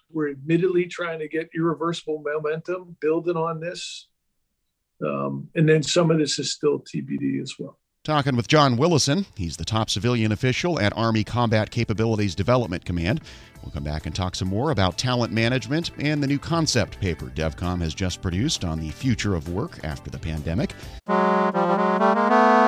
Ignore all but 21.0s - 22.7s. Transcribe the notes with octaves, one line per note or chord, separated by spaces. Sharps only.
F#3 G#3
F3 G3
G3
F#3 G#3
G3 A3
G#3 A#3
A3 B3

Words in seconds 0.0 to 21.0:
We're admittedly trying to get irreversible momentum building on this um, and then some of this is still TBD as well. Talking with John Willison. He's the top civilian official at Army Combat Capabilities Development Command. We'll come back and talk some more about talent management and the new concept paper DEVCOM has just produced on the future of work after the pandemic.